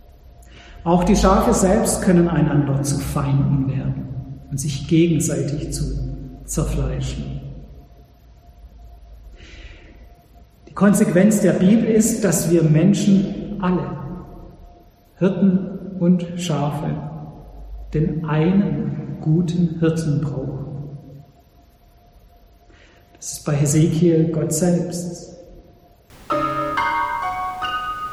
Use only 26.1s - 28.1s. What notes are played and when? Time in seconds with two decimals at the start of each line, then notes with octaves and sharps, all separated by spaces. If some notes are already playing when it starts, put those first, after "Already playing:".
26.30 C#3 D#4 D5 D#6 E6
26.77 A#5 B5 C#6 F#6 G6 C7
27.22 F#5 C#6
27.62 D#6 F#6 F7